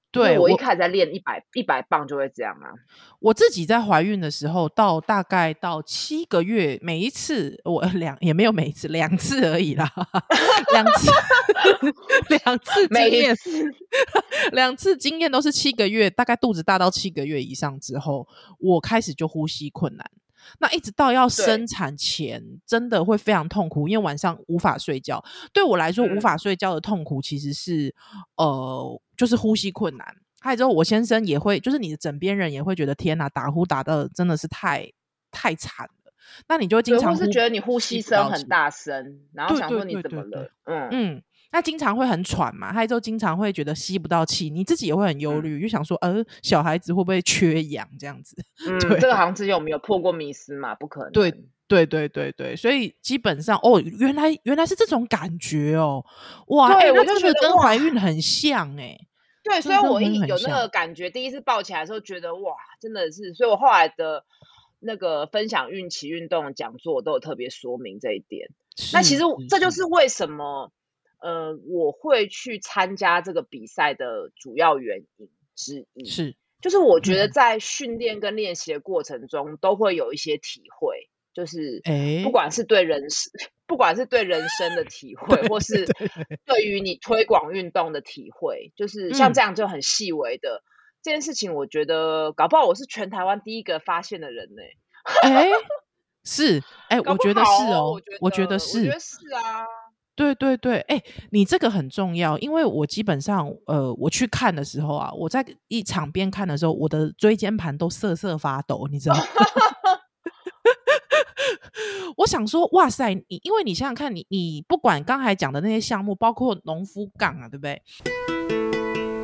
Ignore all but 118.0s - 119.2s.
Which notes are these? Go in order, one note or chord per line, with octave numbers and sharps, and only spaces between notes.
B4
E4
A3
B4
A3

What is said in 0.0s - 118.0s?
对，我一开始在练一百一百磅就会这样啊。我自己在怀孕的时候，到大概到七个月，每一次我两也没有每一次两次而已啦，两次两次经验，两次经验都是七个月，大概肚子大到七个月以上之后，我开始就呼吸困难。那一直到要生产前，真的会非常痛苦，因为晚上无法睡觉。对我来说，无法睡觉的痛苦其实是，嗯、呃，就是呼吸困难。还有之后，我先生也会，就是你的枕边人也会觉得，天哪，打呼打得真的是太太惨了。那你就经常是觉得你呼吸声很大声，然后想说你怎么了？嗯嗯，那经常会很喘嘛，还有就经常会觉得吸不到气，你自己也会很忧虑，嗯、就想说，呃，小孩子会不会缺氧这样子？嗯，这个好像之前有没有破过迷思嘛？不可能。对对对对对，所以基本上，哦，原来原来是这种感觉哦，哇，哎、欸，我就觉得跟怀孕很像哎、欸。对，所以我一有那个感觉，第一次抱起来的时候，觉得哇，真的是，所以我后来的那个分享孕期运动的讲座都有特别说明这一点。那其实这就是为什么，呃，我会去参加这个比赛的主要原因之一。是，就是我觉得在训练跟练习的过程中，都会有一些体会。就是，不管是对人生，欸、 不管是对人生的体会，或是对于你推广运动的体会，就是像这样就很细微的、嗯、这件事情，我觉得搞不好我是全台湾第一个发现的人呢、欸。哎、欸，是，哎、欸，我觉得是哦，我觉得，我觉得是，我觉得是啊，对对对，哎、你这个很重要，因为我基本上，呃，我去看的时候啊，我在一场边看的时候，我的椎间盘都瑟瑟发抖，你知道吗？我想说，哇塞，你因为你想想看，你你不管刚才讲的那些项目，包括农夫杠啊，对不对？